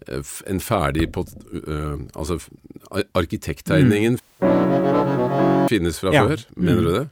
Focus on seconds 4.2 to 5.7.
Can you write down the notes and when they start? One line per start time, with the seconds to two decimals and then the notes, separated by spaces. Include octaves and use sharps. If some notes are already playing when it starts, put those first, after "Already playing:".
4.42 B2 D3 F#3 C#4 E4
4.67 C#3
4.81 C#3
4.90 B2 D3
5.03 C#3
5.15 B2
5.27 C#3
5.38 F#3 C#4 E4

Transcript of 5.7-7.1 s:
finnes fra ja. før, mener mm. du det?